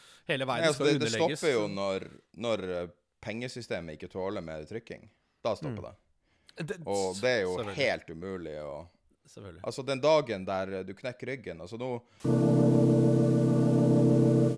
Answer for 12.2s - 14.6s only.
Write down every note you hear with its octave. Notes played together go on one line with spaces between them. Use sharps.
C3 E3 A3 A#3 D4